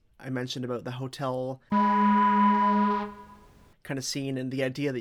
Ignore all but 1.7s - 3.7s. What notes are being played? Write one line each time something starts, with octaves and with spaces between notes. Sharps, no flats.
G#3 B5